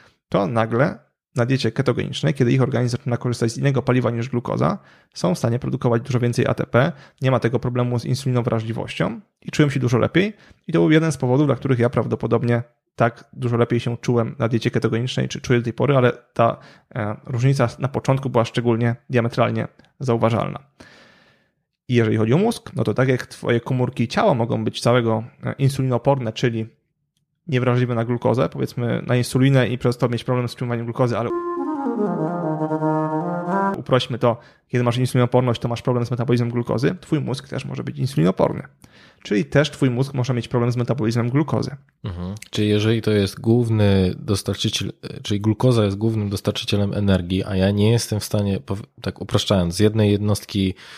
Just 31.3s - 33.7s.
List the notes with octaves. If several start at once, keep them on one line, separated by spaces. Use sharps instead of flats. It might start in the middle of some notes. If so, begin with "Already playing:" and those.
Already playing: F4
C#4
D#4
C#4
A#3
G#3
F3
D#3
F3
D#3
D#3
D#3
D#3
D#3
F3
F3
G3